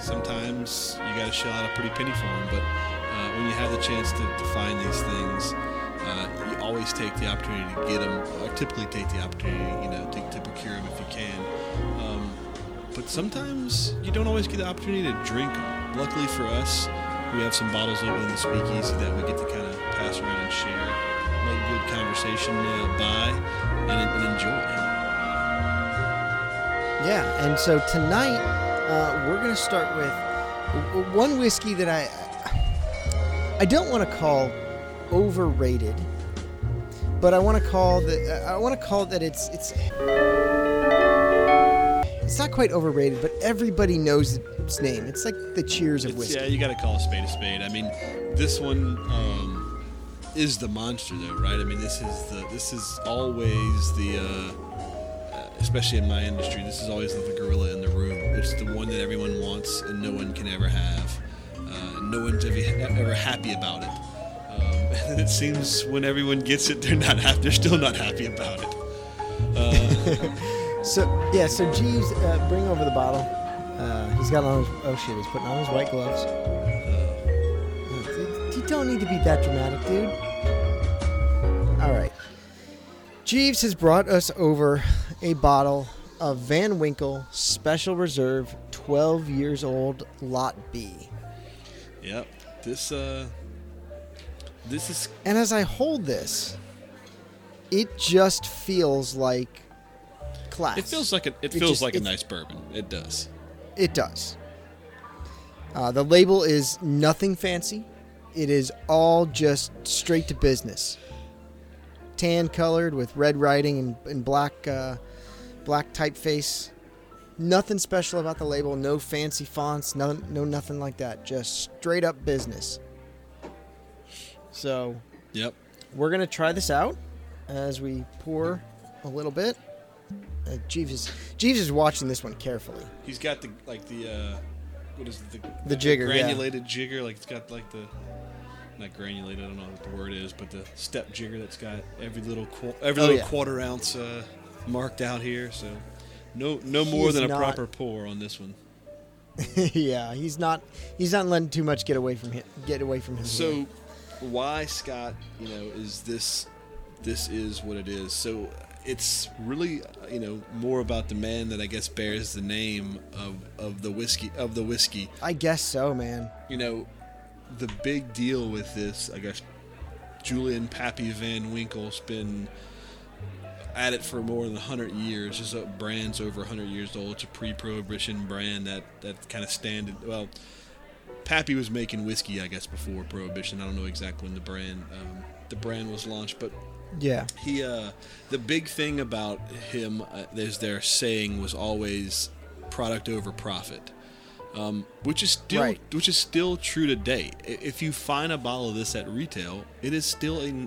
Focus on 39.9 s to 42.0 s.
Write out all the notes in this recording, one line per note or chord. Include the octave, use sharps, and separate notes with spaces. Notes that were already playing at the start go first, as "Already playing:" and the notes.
Already playing: C#5
C#4 G#4
E5
D4 D5
A4
D4
A4
C#4 D5
E5
F#4 A4 D5
C#4
F#4 A4
D4 F#5
A4
D4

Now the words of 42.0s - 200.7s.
it's not quite overrated, but everybody knows its name. It's like the Cheers of It's- whiskey. yeah, you got to call a spade a spade. I mean, this one um, is the monster, though, right? I mean, this is the this is always the, uh, especially in my industry, this is always the It's the one that everyone wants and no one can ever have. Uh, no one's ever ever happy about it. Um, and it seems when everyone gets it, they're not happy. They're still not happy about it. So yeah, so Jeeves, uh, bring over the bottle. Uh, he's got on his oh shit, he's putting on his white gloves. Uh, you don't need to be that dramatic, dude. All right. Jeeves has brought us over a bottle of Van Winkle Special Reserve, 12 years old, Lot B. Yep. This uh, this is And as I hold this, it just feels like class. it feels like a, it It feels just- like a nice bourbon. It does. It does. Uh, the label is nothing fancy. It is all just straight to business. Tan colored with red writing and, and black uh, black typeface. Nothing special about the label. No fancy fonts. No, no nothing like that. Just straight up business. So Yep. we're gonna try this out as we pour a little bit. Uh, Jeeves is Jeeves is watching this one carefully. He's got the like the uh, what is it, the The jigger, yeah. granulated jigger. Like it's got like the not granulated. I don't know what the word is, but the step jigger that's got every little qu- every Oh, little yeah. quarter ounce uh, marked out here. So no no more is than a not- proper pour on this one. yeah, he's not he's not letting too much get away from him. Get away from him. So here. why Scott, you know, is this this is what it is. So it's really you know more about the man that I guess bears the name of, of the whiskey of the whiskey. I guess so, man. You know, the big deal with this, I guess, Julian Pappy Van Winkle's been at it for more than 100 years. This a brand's over 100 years old. It's a pre-prohibition brand that that kind of standard. Well, Pappy was making whiskey, I guess, before prohibition. I don't know exactly when the brand um, the brand was launched, but Yeah. he uh the big thing about him uh, there's their saying was always product over profit um, which is still Right. which is still true today. If you find a bottle of this at retail it is still a,